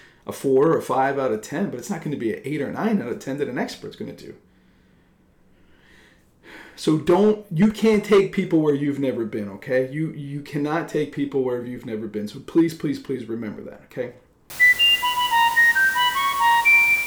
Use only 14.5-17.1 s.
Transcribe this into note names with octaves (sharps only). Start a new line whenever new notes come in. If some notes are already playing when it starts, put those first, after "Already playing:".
B6
F7
B5
B5
A#5
A#6
G6
B5
C#6
A#5
D7